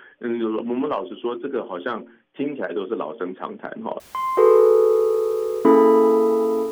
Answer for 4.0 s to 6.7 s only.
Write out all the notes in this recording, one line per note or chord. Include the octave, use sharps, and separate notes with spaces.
C6
F#4 G#4 A4 B4
A#3 C#4 E4 G#4 A4 B5